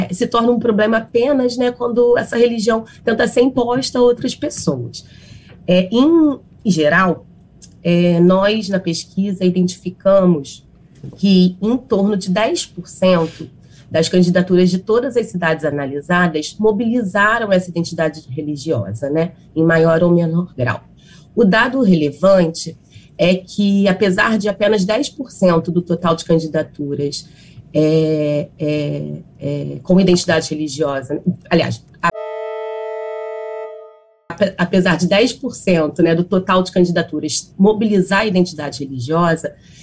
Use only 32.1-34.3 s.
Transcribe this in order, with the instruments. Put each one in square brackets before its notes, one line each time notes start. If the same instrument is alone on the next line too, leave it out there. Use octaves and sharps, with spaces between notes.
[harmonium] A4 D#5 E5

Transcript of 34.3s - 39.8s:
apesar de 10% né, do total de candidaturas mobilizar a identidade religiosa,